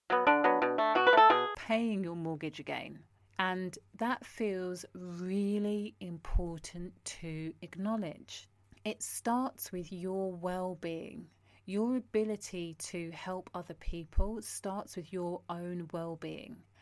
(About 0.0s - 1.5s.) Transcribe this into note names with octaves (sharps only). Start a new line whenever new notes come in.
F#3 B3
D3 D4
F#3 B3
B2
A3
B2 F#4
B4
A3 A4
B2 G#4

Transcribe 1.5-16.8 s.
paying your mortgage again. And that feels really important to acknowledge. It starts with your well being. Your ability to help other people starts with your own well being.